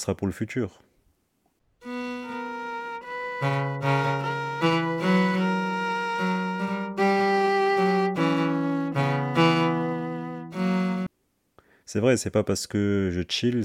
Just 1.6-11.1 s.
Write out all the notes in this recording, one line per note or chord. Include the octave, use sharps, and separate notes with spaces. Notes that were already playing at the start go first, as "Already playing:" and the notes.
B3
A#4
B4
C#3
C#3 A#4
A#4
E3 B4
F#3 B4
A#4
F#3
G3
G3 G4
F#3
E3 C#4
C#3 B3
E3
F#3 A#3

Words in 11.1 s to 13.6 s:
C'est vrai, c'est pas parce que je chill,